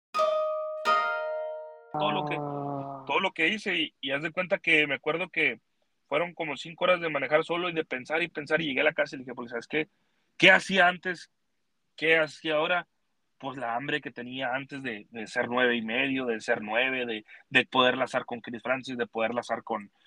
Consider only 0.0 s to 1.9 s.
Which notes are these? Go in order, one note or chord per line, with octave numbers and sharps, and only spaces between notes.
D#5 D6 D#6
A#4 D#5 F5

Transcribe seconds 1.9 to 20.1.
Todo lo que, todo lo que hice, y, haz de cuenta que me acuerdo que fueron como cinco horas de manejar solo y de pensar y pensar, y llegué a la casa y dije, pues, ¿sabes qué? ¿Qué hacía antes? ¿Qué hacía ahora? Pues la hambre que tenía antes de, ser nueve y medio, de ser nueve, de, de poder lazar con Chris Francis, de poder lazar con,